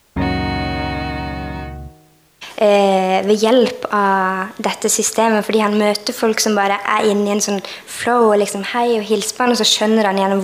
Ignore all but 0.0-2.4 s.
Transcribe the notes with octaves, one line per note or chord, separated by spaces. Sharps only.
C#2 F#2 A#2 D#3 F#4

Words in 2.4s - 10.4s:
eh, ved hjelp av dette systemet, fordi han møter folk som bare er inne i en sånn flow og liksom hei og hilser på han, og så skjønner han gjennom